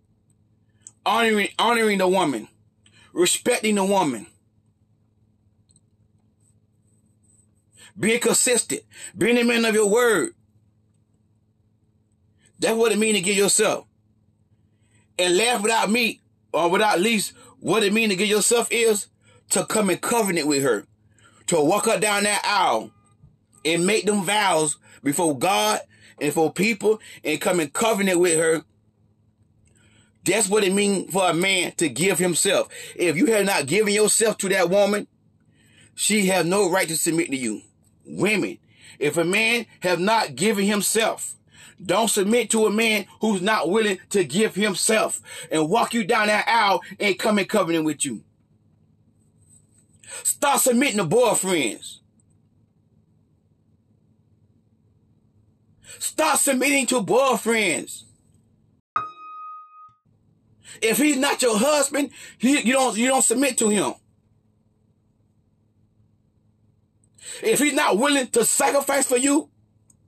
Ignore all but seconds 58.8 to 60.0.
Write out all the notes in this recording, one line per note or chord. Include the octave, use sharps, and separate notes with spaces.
D#6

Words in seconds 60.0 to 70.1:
If he's not your husband, he, you don't you don't submit to him. If he's not willing to sacrifice for you,